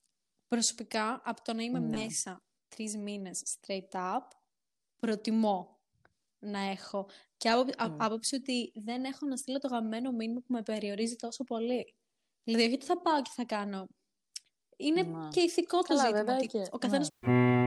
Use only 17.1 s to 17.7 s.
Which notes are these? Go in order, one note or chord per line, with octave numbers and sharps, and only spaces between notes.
B2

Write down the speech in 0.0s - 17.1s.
προσωπικά, από το να είμαι Ναι. μέσα τρεις μήνες straight up, προτιμώ να έχω. Και άπο- α- άποψη ότι δεν έχω να στείλω το γαμμένο μήνυμα που με περιορίζει τόσο πολύ. Δηλαδή, όχι ότι θα πάω και θα κάνω. Είναι Ναι. και ηθικό το Καλά, ζήτημα. βέβαια τι- και- ο καθένας ναι.